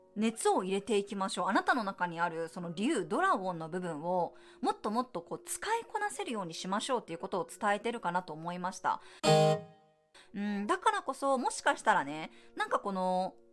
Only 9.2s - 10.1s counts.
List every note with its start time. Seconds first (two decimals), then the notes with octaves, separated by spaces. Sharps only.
9.24 D#3 G#3 D#4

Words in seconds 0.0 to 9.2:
熱を入れていきましょう。あなたの中にあるその竜、ドラゴンの部分をもっともっとこう使いこなせるようにしましょうっていうことを伝えてるかなと思いました。